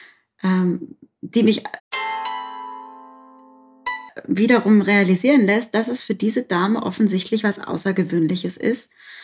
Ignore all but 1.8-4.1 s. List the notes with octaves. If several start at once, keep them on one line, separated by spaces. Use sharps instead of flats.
A3 C4 G#4 C6
B5
B5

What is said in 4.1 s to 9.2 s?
wiederum realisieren lässt, dass es für diese Dame offensichtlich was Außergewöhnliches ist